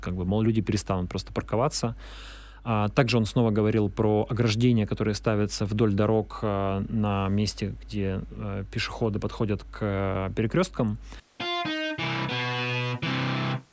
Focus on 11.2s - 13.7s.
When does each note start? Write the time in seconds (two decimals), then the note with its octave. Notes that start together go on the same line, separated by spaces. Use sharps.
11.41 F4
11.66 D#4
11.99 C2 E3
12.29 B2 B3
13.03 C3 E3